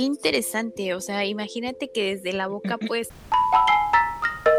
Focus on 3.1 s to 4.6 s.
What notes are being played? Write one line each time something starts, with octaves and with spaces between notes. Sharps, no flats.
A5 B5
F#5 A5 B5 E6
G#5 E6 C7 G7
A#5 E6 A6 B6
D#6 F6 A#6
A#4 D#5 E6 A6